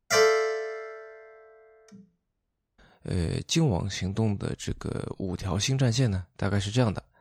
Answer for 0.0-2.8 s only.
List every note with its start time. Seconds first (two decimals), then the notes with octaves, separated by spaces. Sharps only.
0.11 A4 C5 D5 E5 F5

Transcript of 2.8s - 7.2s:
呃，净网行动的这个五条新战线呢，大概是这样的：